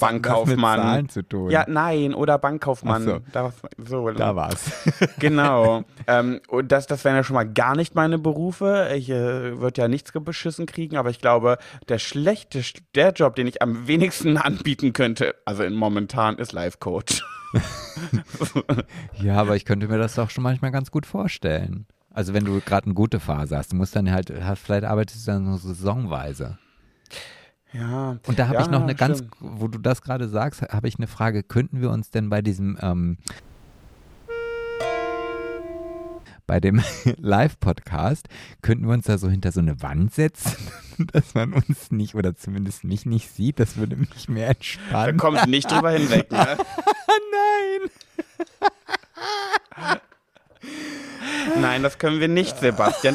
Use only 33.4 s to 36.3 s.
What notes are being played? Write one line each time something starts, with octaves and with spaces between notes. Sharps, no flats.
A#4
E4 F4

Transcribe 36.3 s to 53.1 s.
bei dem Live-Podcast, könnten wir uns da so hinter so eine Wand setzen, dass man uns nicht oder zumindest mich nicht sieht? Das würde mich mehr Da entspannen. kommst du nicht drüber hinweg, ne? Nein! Nein, das können wir nicht, Sebastian.